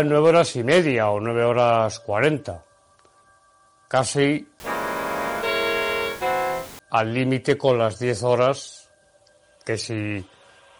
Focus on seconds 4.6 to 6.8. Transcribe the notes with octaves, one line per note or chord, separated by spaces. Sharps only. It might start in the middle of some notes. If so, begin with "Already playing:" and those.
G2 E3 F3 G#3 A#3 C#4
E2 G#3 A#3 E4 A#4 C#5
E3 C4 F#4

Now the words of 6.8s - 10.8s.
al límite con las diez horas que si